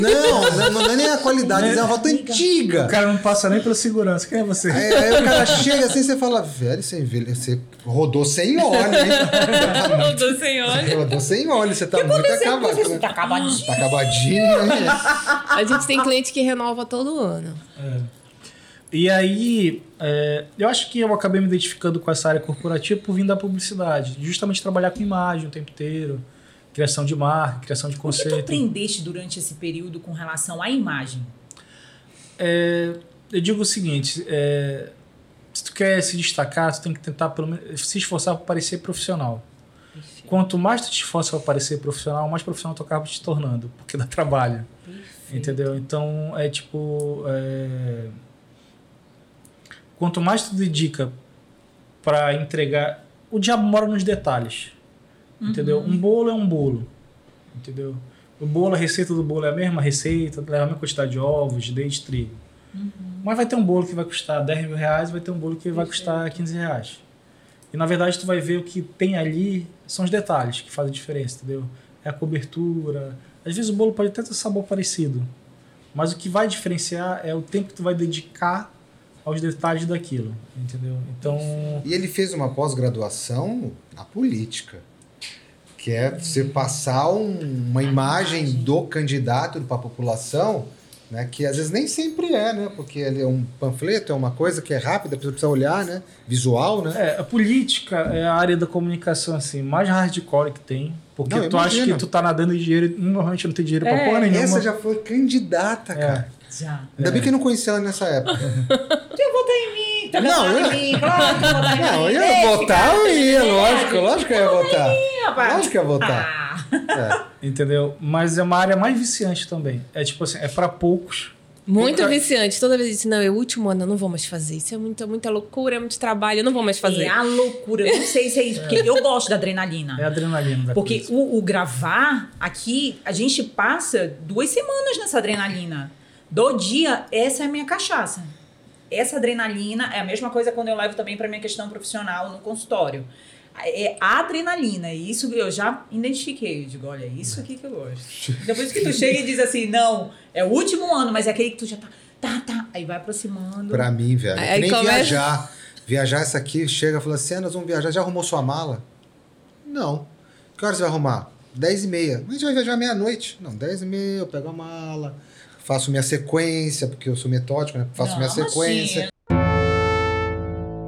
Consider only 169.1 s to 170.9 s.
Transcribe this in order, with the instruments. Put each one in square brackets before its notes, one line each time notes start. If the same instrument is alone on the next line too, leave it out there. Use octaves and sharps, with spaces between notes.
[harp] A1 [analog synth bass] F2 [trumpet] A4